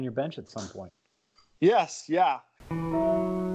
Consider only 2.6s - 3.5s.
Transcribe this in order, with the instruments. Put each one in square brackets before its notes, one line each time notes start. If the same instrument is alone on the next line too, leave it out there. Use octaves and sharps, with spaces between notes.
[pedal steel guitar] E3
[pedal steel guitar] F#3 [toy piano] E4 A#4 E5